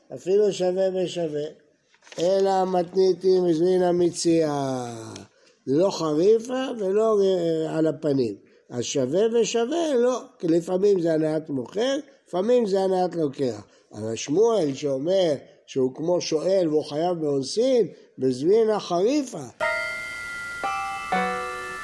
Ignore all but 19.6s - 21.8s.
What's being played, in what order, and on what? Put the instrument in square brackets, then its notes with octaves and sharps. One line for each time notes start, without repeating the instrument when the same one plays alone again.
[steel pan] D#5 E5 A#5 [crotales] F6 B6 C7
[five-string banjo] G5 [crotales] D6 E6 E7
[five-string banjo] F#3 B4 [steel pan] C#5 F#5 [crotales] A6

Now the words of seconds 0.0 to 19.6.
אפילו שווה בשווה. אלא מתניתי מזמין המציאה. זה לא חריפה ולא אה, על הפנים. אז שווה ושווה לא, כי לפעמים זה הנעת מוכר, לפעמים זה הנעת לוקח. אבל שמואל שאומר שהוא כמו שואל והוא חייב באונסין, בזמין החריפה,